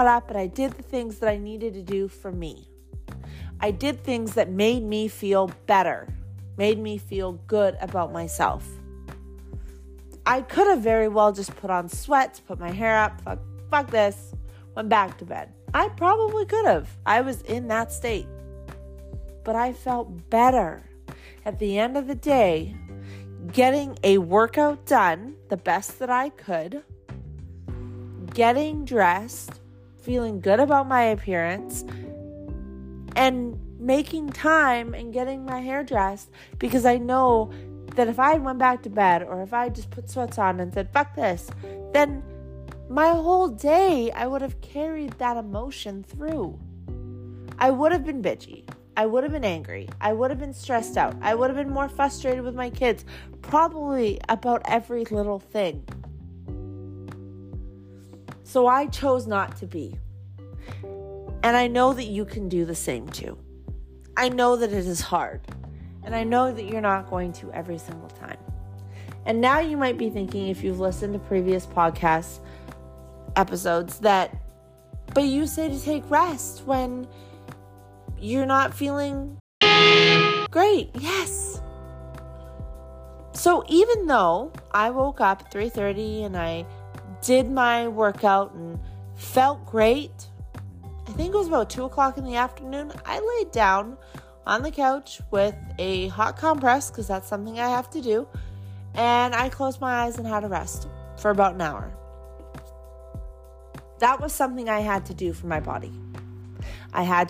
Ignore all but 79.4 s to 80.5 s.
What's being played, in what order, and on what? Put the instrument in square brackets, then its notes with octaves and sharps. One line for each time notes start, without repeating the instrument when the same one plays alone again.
[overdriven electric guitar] E3 F4 [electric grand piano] G#4